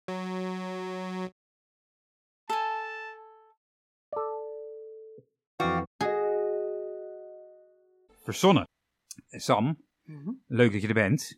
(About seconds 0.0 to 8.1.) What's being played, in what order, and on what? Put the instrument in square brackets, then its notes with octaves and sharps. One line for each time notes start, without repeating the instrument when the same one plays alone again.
[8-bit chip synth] F#3
[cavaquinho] A4 G#5 [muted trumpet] A5
[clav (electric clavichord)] A4 D5
[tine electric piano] F2 E3 [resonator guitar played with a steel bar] F#4 [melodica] D5 F5 G5
[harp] F#4 D#5 [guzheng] G#4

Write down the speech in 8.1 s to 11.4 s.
verzonnen. Sam, Mhm. leuk dat je er bent.